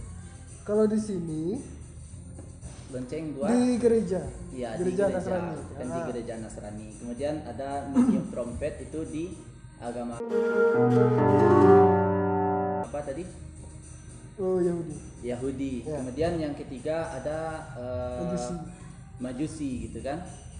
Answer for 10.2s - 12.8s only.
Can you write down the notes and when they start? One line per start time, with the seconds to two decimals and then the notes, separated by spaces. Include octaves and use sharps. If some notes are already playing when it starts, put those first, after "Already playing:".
Already playing: A#3
10.30 G#3 A#4
10.52 G#3
10.74 B2
10.90 A#4
10.96 G#3 A4
11.18 G2
11.28 G#4
11.39 G2 F4
11.51 F#4
11.61 F#3 G4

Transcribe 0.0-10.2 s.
kalau di sini lonceng dua di gereja. Iya, gereja di gereja, Nasrani. kan di Ah. gereja Nasrani. Kemudian ada meniup trompet itu di agama